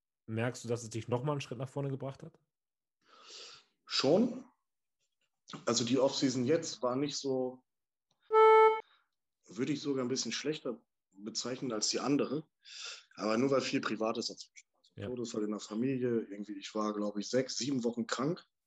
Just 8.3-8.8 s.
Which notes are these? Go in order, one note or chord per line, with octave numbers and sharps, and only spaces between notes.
A4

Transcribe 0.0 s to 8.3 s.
merkst du, dass es dich nochmal einen Schritt nach vorne gebracht hat? Schon. Also die Offseason jetzt war nicht so,